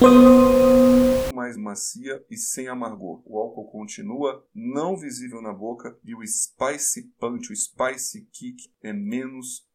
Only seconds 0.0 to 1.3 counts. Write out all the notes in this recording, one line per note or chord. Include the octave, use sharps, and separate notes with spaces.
B3 C5 D#6